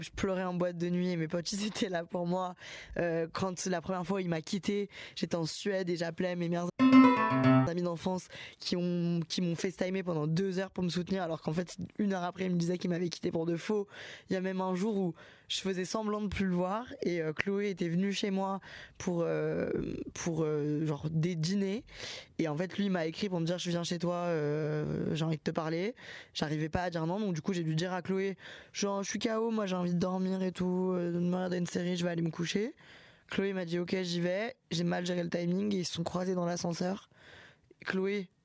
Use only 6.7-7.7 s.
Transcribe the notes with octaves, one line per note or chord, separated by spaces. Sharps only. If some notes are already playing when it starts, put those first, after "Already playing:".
C4
C4
B4
A3
C3
C3